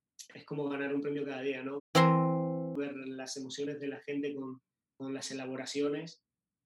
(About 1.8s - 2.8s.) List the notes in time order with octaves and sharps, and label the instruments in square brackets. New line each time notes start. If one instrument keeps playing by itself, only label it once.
[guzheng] E3 C4 E5 A#5 C6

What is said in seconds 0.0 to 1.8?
es como ganar un premio cada día, ¿no?